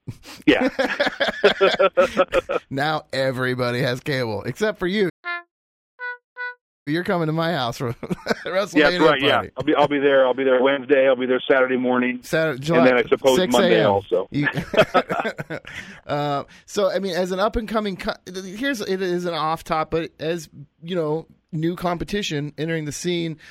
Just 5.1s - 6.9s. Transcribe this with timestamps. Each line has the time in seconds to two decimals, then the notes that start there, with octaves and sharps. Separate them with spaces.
5.25 F4
6.00 B4
6.38 B4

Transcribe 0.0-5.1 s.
Yeah, Now everybody has cable except for you.